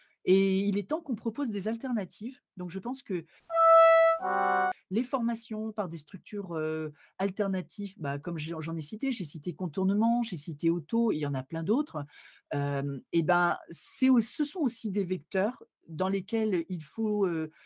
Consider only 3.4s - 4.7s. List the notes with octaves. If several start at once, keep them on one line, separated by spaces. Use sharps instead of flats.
E5
G3 C4 F#4 F#5